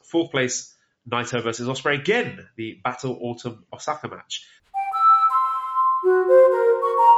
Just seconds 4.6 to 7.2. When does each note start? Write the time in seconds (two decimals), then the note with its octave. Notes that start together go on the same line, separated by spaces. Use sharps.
4.75 G5
4.93 E6
5.31 C6
6.03 F#4
6.28 C5
6.51 A#4
6.81 C#6
6.99 A#5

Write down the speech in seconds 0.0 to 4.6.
Fourth place Naito versus Ospreay again, the Battle Autumn Osaka match.